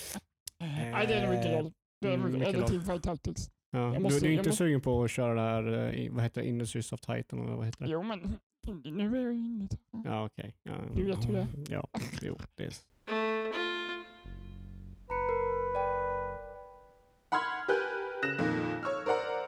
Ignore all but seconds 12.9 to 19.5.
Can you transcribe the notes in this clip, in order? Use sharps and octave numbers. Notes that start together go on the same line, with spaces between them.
A3
F4
F#1
F#1 B4 A#5 C#7
A#4
A#4 D5 G5
F#5 B5 C6 F6 G#6
G4 A#4 B4 G#5 F#6 G6
C#3 F#6 A#6 E7
F2 A#2 D#3 A#3
C#5 C#6 E6 F6
A#4 C5 D5 F#5 A#5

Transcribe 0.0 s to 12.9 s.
Nej, det är nog mycket roll. Det är Mm, mycket, mycket eller roll. Teamfight Tactics. Ja. Jag måste- du, du är inte måste- sugen på att köra det här, eh, vad heter det, Industries of Titan eller vad heter det? Jo, men nu är jag inne i. Ja, okej. Ja, Du vet hur det är. Ja, jo, det är,